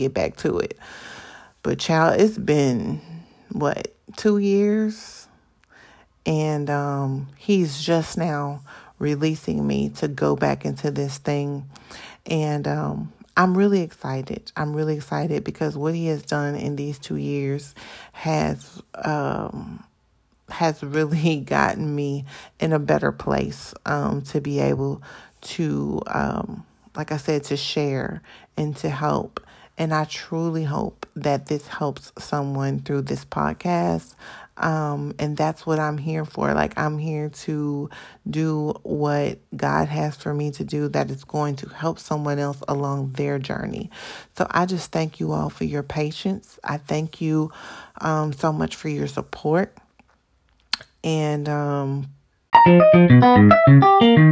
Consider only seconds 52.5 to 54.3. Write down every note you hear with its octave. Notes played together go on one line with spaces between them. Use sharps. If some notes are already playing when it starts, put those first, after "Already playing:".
A#5
F3
D#5
F3
B2
B3
G#2
E5
C#3
G4
A#3
D#3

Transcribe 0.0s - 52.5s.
to get back to it. But child, it's been what, 2 years and um he's just now releasing me to go back into this thing and um, I'm really excited. I'm really excited because what he has done in these two years has um, has really gotten me in a better place um, to be able to, um, like I said, to share and to help. And I truly hope that this helps someone through this podcast. Um, and that's what I'm here for. Like, I'm here to do what God has for me to do that is going to help someone else along their journey. So I just thank you all for your patience. I thank you um, so much for your support. And um,